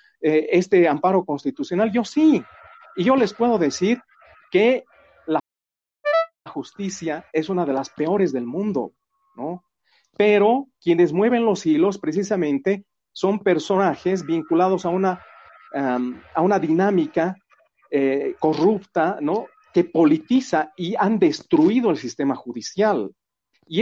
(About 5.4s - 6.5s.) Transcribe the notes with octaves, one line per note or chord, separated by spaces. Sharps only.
D5
E5